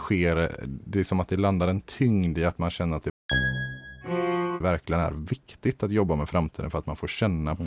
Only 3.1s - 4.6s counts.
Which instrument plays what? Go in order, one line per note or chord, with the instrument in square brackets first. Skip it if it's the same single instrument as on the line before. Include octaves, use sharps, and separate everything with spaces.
[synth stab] C2 G#6
[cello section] F3 F#4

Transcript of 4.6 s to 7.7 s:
verkligen är viktigt att jobba med framtiden för att man får känna mm.